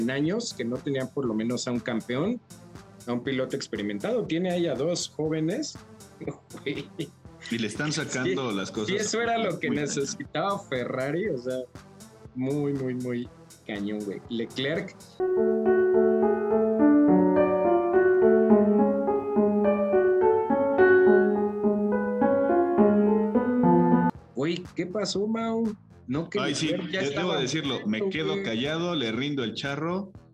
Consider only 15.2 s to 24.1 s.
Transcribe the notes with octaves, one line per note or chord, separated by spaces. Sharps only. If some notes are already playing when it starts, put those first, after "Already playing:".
Already playing: F#4
A3
F#4
A3
G#4
A3
D4
F#3
D5
F4
F#4
A3
G#3
C#4
G#4
G#3
D5
F#4
A4
C#4
F#4
G#3
G#4
G#3
B4
C#4
F4
G#3
A4
B3
F3
B3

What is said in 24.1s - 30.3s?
güey, ¿qué pasó, Mau? No que Ay, sí, ya debo decirlo, me quedo callado, le rindo el charro.